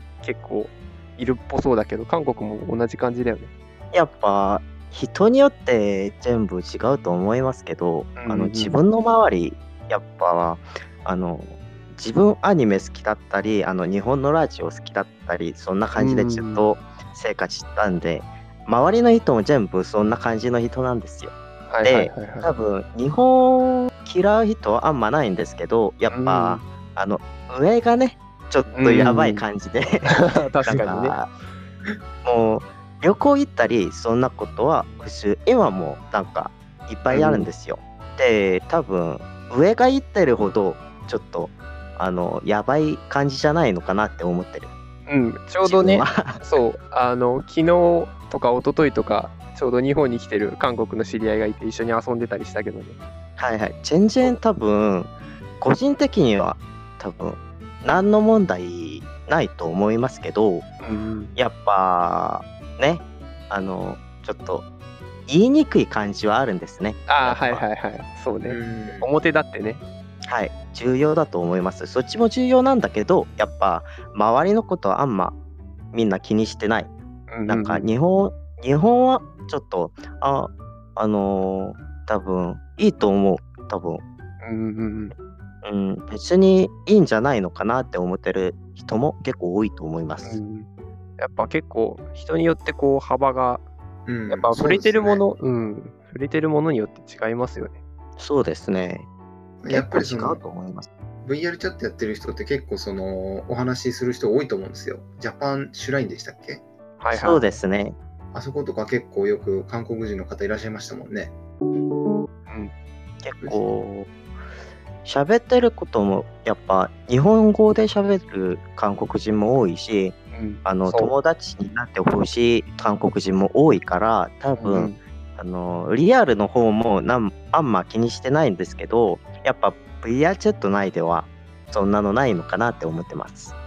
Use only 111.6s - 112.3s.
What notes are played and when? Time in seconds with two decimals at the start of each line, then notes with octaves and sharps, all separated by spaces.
111.61 D3 F#4
111.75 D3
111.90 D3 A4
112.05 G#3